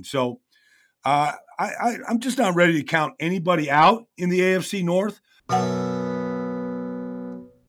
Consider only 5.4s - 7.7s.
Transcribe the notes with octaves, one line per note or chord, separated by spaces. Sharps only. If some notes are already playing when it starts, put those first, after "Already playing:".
F#2 B2 B3 A4 E5 F#5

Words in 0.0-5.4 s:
So uh, I, I, I'm just not ready to count anybody out in the AFC North.